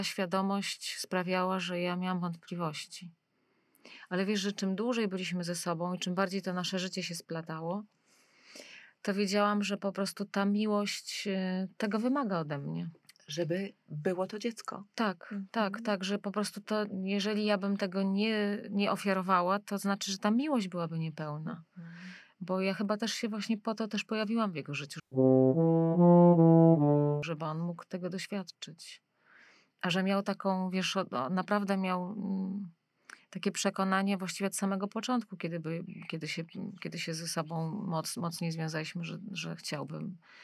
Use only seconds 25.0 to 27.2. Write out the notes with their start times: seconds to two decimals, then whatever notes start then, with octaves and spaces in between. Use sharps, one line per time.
25.14 C3
25.54 E3
25.95 F3
26.36 E3
26.76 D3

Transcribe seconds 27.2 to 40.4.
żeby on mógł tego doświadczyć. A że miał taką, wiesz, naprawdę miał mm, takie przekonanie właściwie od samego początku, kiedy, by, kiedy, się, kiedy się ze sobą moc, mocniej związaliśmy, że, że chciałbym,